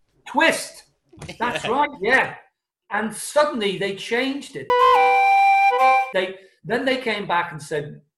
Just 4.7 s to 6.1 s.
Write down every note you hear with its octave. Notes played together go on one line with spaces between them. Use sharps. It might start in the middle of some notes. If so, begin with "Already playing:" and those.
Already playing: B4
C6
G5
B4
C5 G5